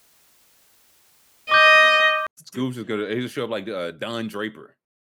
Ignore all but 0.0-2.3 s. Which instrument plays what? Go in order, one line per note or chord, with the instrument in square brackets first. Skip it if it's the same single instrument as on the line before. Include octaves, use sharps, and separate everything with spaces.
[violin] D#5 [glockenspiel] D6 G6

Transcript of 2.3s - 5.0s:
Scoop's just gonna he'll show up like uh, Don Draper.